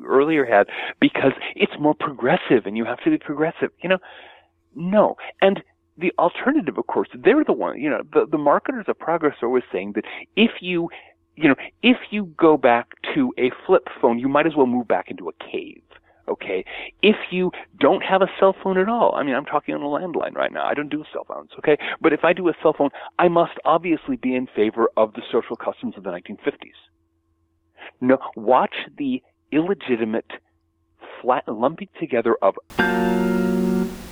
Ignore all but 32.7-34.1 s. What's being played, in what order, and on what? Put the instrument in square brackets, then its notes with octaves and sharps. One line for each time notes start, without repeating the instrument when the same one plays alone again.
[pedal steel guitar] F#3 A#3 F4 A5 G6